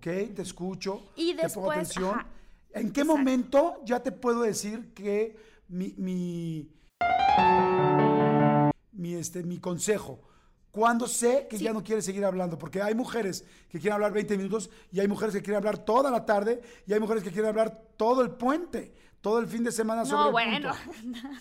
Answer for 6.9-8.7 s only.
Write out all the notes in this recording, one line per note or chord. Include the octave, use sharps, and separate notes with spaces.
F5
F#5
G5
G#5
F#3 A5
F#3
D3
A3
D3
D3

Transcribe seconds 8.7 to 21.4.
mi, este, mi consejo? ¿Cuándo sé que Sí. ya no quieres seguir hablando? Porque hay mujeres que quieren hablar 20 minutos y hay mujeres que quieren hablar toda la tarde y hay mujeres que quieren hablar todo el puente, todo el fin de semana sobre No, el bueno, punto.